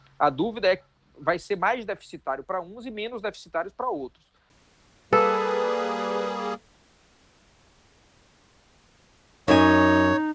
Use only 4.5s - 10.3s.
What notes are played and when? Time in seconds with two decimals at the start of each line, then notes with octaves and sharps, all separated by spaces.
5.13 G3 A#3 G#4 A4 B4
9.48 F#2 D#4 C#5 G#5